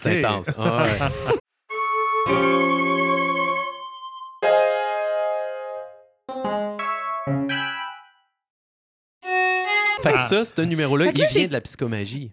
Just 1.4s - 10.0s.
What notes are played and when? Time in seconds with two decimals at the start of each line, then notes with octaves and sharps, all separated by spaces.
1.71 A4 C#6
2.26 F3 C#4 G4 C#5 C6
4.42 G#4 C5 D#5 F5 G#5
6.29 C4
6.44 G#3
6.79 C#5 E5 C#6
7.27 C#3
7.49 G5 G#5 B5 E6 F#6
9.24 F#4
9.66 G#4